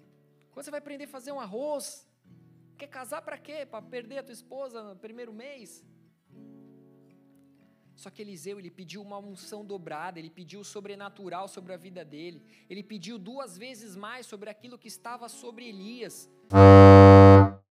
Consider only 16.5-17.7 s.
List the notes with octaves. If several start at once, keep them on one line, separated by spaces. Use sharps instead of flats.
G2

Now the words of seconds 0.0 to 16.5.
Quando você vai aprender a fazer um arroz? Quer casar para quê? Para perder a tua esposa no primeiro mês? Só que Eliseu, ele pediu uma unção dobrada, ele pediu o sobrenatural sobre a vida dele. Ele pediu duas vezes mais sobre aquilo que estava sobre Elias.